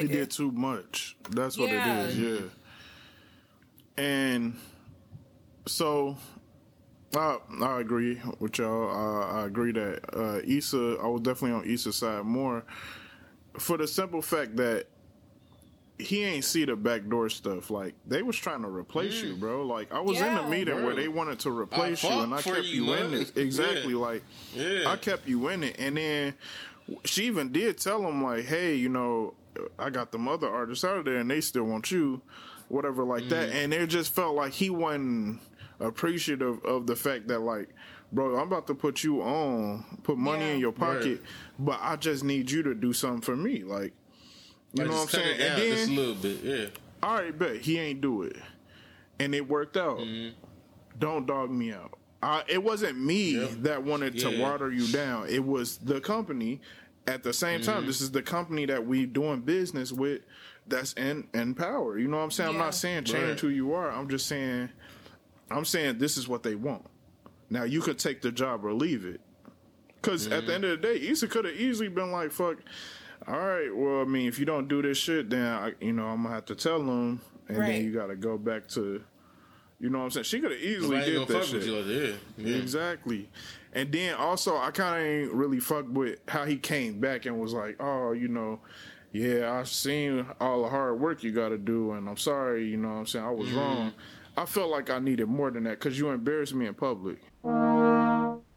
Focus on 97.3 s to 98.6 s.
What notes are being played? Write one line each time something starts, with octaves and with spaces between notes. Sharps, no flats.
D#3 A#3